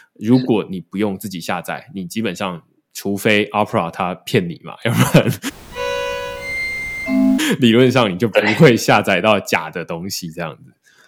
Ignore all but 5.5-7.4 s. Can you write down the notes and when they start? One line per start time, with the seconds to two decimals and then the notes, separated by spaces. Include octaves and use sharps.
5.73 B4 C#5
6.39 C7
7.06 G#3 C4 E5